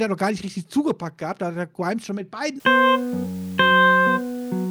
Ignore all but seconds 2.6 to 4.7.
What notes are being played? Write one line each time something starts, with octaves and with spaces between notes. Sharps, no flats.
B3 C5
F#2
F#3 C5
B3
F#3